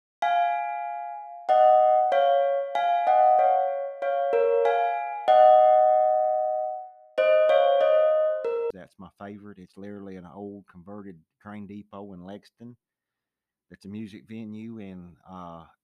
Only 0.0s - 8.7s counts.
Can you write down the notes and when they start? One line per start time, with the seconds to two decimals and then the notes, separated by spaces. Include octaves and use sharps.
0.22 F5 G#5
1.49 D#5 F#5
2.12 C#5 F5
2.75 F5 G#5
3.07 D#5 F#5
3.39 C#5 F5
4.02 C#5 F5
4.33 A#4 C#5
4.65 F5 G#5
5.28 D#5 F#5
7.18 C5 D#5
7.49 C#5 F5
7.81 C5 D#5
8.45 A#4